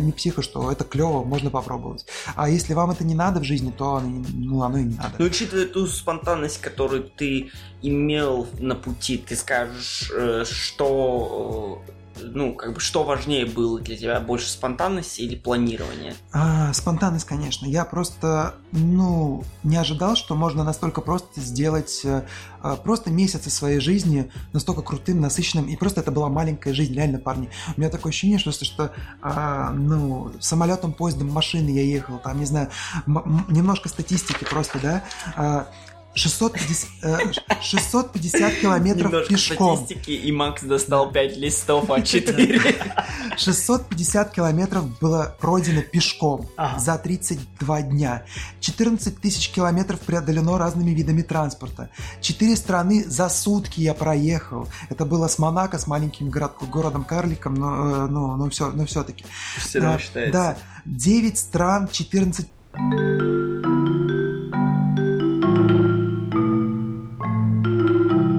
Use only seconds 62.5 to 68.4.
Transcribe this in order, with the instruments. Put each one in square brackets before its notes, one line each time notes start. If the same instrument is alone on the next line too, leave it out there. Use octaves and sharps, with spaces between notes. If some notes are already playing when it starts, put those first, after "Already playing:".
[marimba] D3 G3 B3
A4
G4
F4
D3 F3 B3 E4
F4
G4
D3 G3 B3
G4
E4
A2 E3 G3 F4
E4
F4
B2 A3 E4
A2 F3 A3
F4
E4
F4
C3 E3 G3 E4